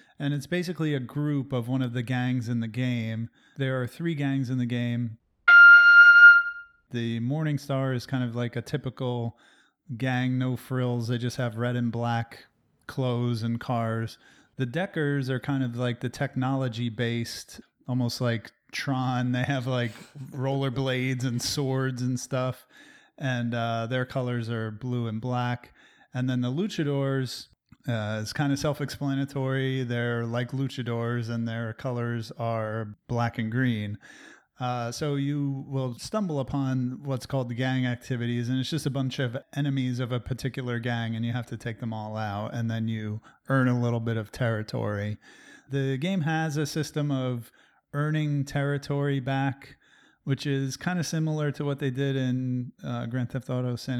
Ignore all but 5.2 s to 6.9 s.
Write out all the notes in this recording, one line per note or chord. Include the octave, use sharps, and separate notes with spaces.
F6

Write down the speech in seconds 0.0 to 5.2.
And it's basically a group of one of the gangs in the game. There are three gangs in the game.